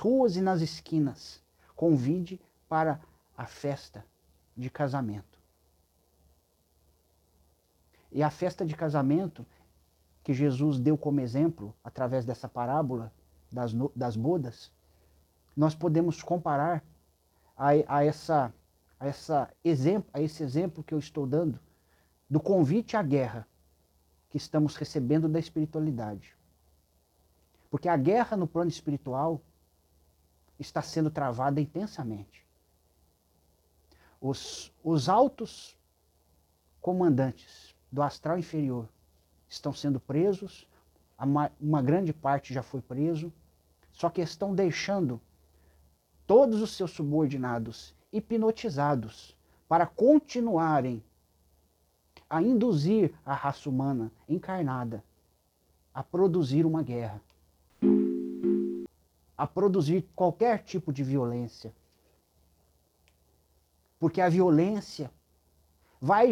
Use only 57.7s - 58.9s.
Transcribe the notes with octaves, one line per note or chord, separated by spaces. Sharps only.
G#3 C4 F4 G#4
G#3 C4 F4 G#4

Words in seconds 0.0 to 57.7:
ruas e nas esquinas. Convide para a festa de casamento. E a festa de casamento que Jesus deu como exemplo através dessa parábola das, das bodas, nós podemos comparar a, a, essa, a, essa exemplo, a esse exemplo que eu estou dando do convite à guerra que estamos recebendo da espiritualidade. Porque a guerra no plano espiritual está sendo travada intensamente. Os, os altos comandantes do astral inferior estão sendo presos, uma grande parte já foi preso, só que estão deixando todos os seus subordinados hipnotizados para continuarem a induzir a raça humana encarnada a produzir uma guerra,